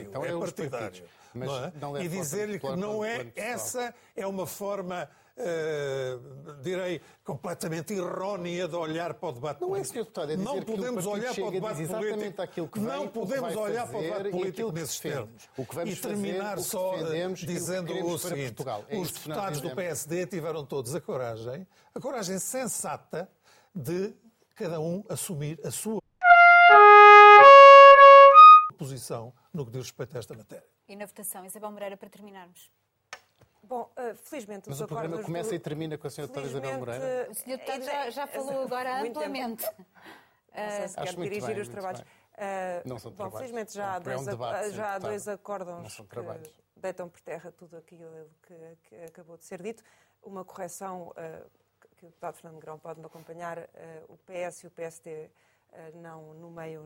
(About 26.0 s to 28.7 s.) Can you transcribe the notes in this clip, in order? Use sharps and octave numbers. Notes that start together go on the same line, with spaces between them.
F5
G#4
C#5
C#5
D#6